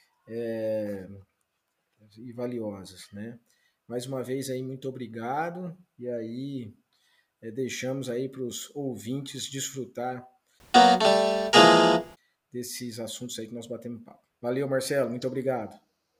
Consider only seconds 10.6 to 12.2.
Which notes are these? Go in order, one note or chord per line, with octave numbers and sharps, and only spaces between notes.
F#3 A#3 B3
G3 A3
E3 F3 G#3 A#3 G#4 A#4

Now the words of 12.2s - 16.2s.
desses assuntos aí que nós batemos papo. Valeu, Marcelo, muito obrigado.